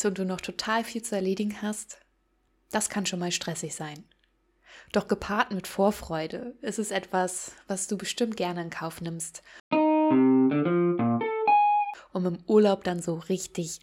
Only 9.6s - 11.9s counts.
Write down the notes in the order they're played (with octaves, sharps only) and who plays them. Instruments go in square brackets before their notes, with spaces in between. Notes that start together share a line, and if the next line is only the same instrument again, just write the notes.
[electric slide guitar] D#4
C3
D3
F3
A#2
A4
G#5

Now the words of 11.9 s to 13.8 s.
um im Urlaub dann so richtig